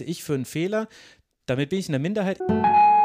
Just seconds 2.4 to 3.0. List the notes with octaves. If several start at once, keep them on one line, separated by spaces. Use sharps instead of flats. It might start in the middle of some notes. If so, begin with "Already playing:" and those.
Already playing: F#4
A3
G#5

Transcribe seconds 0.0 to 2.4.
ich für einen Fehler damit bin ich in der Minderheit.